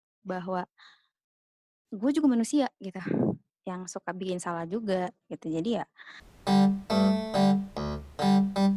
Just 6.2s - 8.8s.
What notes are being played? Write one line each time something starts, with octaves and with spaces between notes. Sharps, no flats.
D3 G3
G2 A3
D3 G3
D2
D3 G3
G3